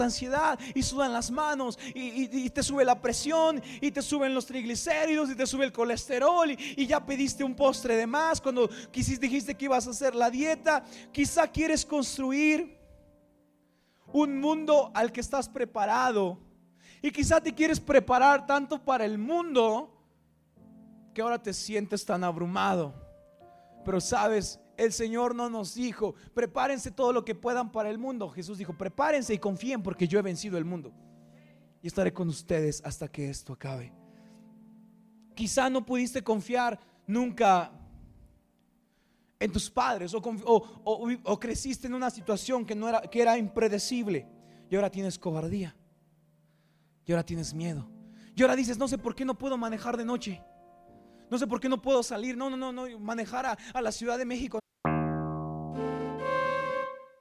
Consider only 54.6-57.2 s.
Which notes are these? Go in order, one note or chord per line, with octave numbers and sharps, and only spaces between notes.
D#2
C4 A4
C5 C#5